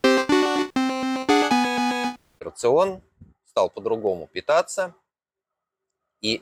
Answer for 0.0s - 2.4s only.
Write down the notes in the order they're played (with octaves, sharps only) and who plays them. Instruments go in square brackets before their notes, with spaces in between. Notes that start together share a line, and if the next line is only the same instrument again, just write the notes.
[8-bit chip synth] C4 G4 C5
D4 F#4
C4
D4 G#4 F#5
B3 G#5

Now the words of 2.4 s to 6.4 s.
рацион, стал по-другому питаться. И